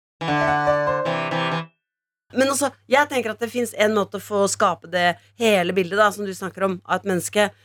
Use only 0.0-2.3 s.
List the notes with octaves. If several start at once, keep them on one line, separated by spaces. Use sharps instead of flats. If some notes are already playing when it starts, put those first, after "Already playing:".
E3
D3 F#5
E5
F#5
D5
C5
C3 E3
C3 E3
E3